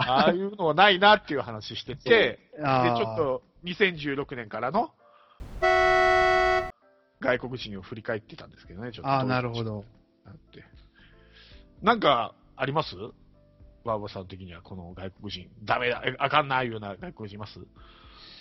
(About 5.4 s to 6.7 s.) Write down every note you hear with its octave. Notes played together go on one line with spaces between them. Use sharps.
F#4 E5